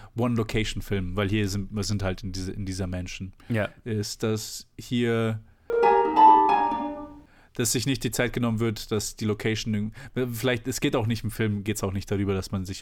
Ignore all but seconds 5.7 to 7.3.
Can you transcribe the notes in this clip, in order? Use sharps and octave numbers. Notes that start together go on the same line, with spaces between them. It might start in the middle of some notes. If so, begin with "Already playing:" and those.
Already playing: A#4
G4 G#5 A#5
D#4
A5 B5
G4
D4 G#5 A#5
D4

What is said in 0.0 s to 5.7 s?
One-Location-Filmen, weil hier sind wir sind halt in, diese, in dieser Mansion, Ja. ist, dass hier